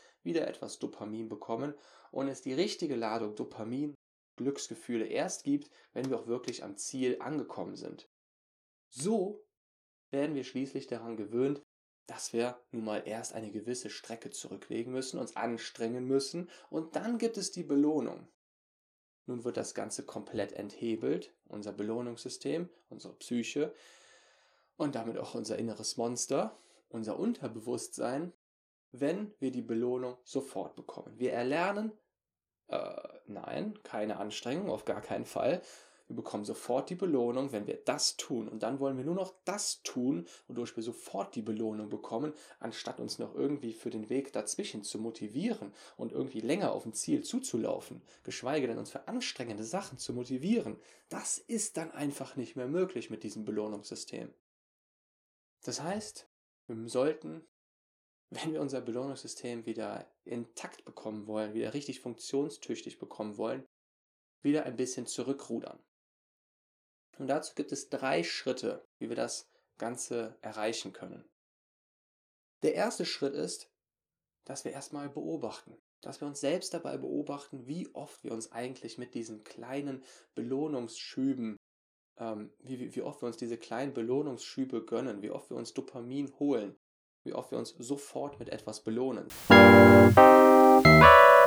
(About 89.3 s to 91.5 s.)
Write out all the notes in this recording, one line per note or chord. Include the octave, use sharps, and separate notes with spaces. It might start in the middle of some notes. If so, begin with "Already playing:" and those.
G2 A#2 G3 F6 G#6 C7
C4 D#4 G4
D#2 E5 C7
B4 C#5 D5 E5